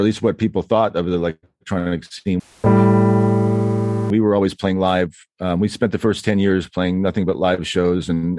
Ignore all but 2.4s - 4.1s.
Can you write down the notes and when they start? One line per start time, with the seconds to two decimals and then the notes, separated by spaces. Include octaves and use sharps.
2.64 A2 G3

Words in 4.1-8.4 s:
we were always playing live. Um, we spent the first ten years playing nothing but live shows and